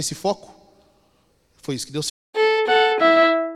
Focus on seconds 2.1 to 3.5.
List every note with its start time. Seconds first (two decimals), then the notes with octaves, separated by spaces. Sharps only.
2.35 A4
2.68 A4 F#5
3.01 E4 E5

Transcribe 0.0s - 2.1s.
esse foco? Foi isso que Deus